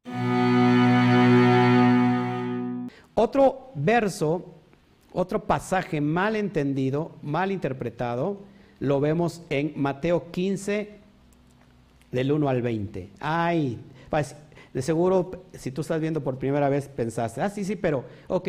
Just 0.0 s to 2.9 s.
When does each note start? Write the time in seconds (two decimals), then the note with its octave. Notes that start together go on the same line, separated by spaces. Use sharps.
0.10 B2 F#3 B3